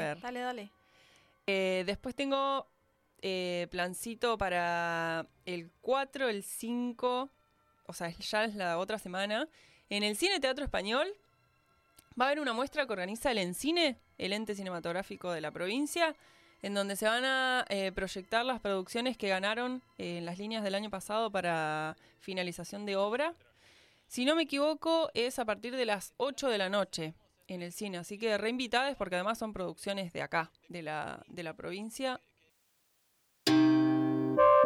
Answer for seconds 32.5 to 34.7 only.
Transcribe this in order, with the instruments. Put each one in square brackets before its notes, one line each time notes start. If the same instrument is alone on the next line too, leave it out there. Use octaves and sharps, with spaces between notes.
[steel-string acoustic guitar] C3 D#3 G4
[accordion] C5 D5